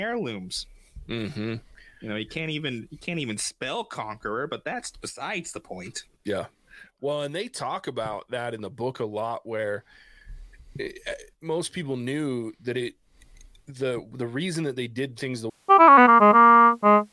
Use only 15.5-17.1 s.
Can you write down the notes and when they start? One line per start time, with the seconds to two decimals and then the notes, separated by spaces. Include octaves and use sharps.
15.70 G4
15.79 E4
15.88 C#4
15.98 B3
16.08 A#3
16.20 G#3
16.33 A#3
16.84 G#3